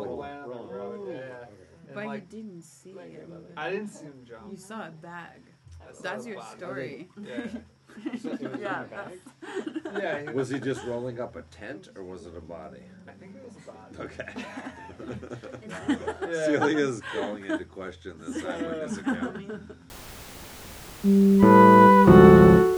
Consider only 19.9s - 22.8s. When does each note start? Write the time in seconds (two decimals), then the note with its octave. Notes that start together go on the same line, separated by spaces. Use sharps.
21.05 G3
21.43 A2 B4
22.07 G#1 C#2 F3 F#4 A4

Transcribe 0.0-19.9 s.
like laying on the road. Yeah. And But like you didn't see him. I didn't see him jump. You saw a bag. I saw That's your body. story. Yeah. yeah. Yeah, he Was he just rolling up a tent or was it a body? I think it was a body. Okay. Yeah. Celia's calling into question this eyewitness account.